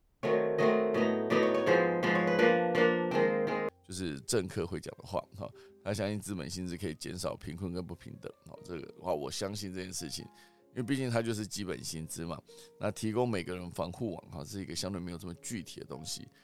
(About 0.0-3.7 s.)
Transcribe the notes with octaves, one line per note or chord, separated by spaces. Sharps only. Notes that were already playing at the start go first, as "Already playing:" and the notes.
D#3 F#3 A3 C4 C#5
D#3 F#3 A3 C4 D#5
A2 F#3 B3 D#4
A2 F#3 B3 D#4 D5
C#5
C#5
G#2 F3 G#3 B3 C5
G#2 F3 G#3 B3 C5
C#5
B4
F3 A#3 D4 B4
F3 A#3 D4
D#3 G#3 C4 C5
D#3 G#3 C4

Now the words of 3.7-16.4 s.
就是政客会讲的话哈。他相信资本薪资可以减少贫困跟不平等。哦，这个话我相信这件事情，因为毕竟它就是基本薪资嘛。那提供每个人防护网哈，是一个相对没有这么具体的东西。